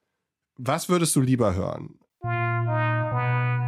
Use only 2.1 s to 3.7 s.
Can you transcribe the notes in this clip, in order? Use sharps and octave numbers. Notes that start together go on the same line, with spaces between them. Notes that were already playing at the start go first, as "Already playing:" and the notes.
A#2 F4
D#4
B2 B3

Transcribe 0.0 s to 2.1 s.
was würdest du lieber hören?